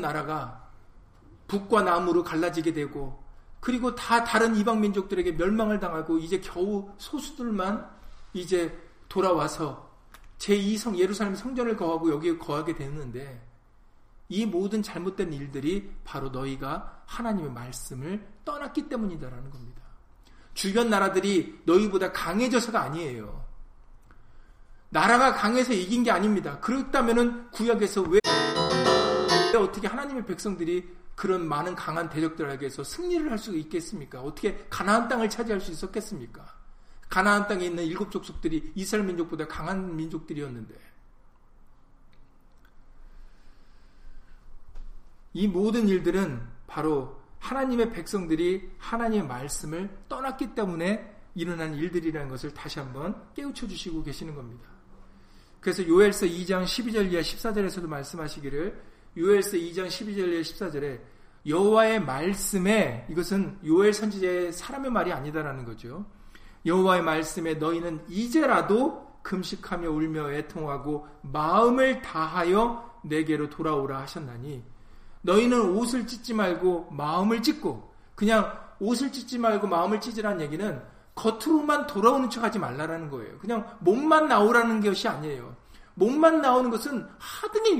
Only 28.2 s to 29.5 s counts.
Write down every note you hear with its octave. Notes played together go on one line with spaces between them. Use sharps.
D3 B3 D#4 E4 G#4 A#4
D2 B5
B2 C4
D2 G#2 F#3 D5 E5 B5
D#4 F4 F#4 G#4 A4 B4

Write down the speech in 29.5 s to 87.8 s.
어떻게 하나님의 백성들이 그런 많은 강한 대적들에게서 승리를 할수 있겠습니까? 어떻게 가나안 땅을 차지할 수 있었겠습니까? 가나안 땅에 있는 일곱 족속들이 이스라엘 민족보다 강한 민족들이었는데 이 모든 일들은 바로 하나님의 백성들이 하나님의 말씀을 떠났기 때문에 일어난 일들이라는 것을 다시 한번 깨우쳐 주시고 계시는 겁니다. 그래서 요엘서 2장 12절 이하 14절에서도 말씀하시기를 요엘서 2장 12절 이하 14절에 여호와의 말씀에 이것은 요엘 선지자의 사람의 말이 아니다라는 거죠. 여호와의 말씀에 너희는 이제라도 금식하며 울며 애통하고 마음을 다하여 내게로 돌아오라 하셨나니 너희는 옷을 찢지 말고 마음을 찢고 그냥 옷을 찢지 말고 마음을 찢으라는 얘기는 겉으로만 돌아오는 척 하지 말라라는 거예요. 그냥 몸만 나오라는 것이 아니에요. 몸만 나오는 것은 하등의